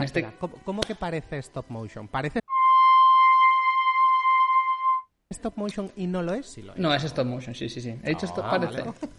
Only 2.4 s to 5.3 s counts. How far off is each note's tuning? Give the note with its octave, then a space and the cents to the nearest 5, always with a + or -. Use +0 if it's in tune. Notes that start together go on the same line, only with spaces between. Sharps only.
C6 +0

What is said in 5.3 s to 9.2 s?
stop motion y no lo es? Sí lo es. No, es stop motion, sí, sí, sí. He dicho stop, Ah, parece. vale.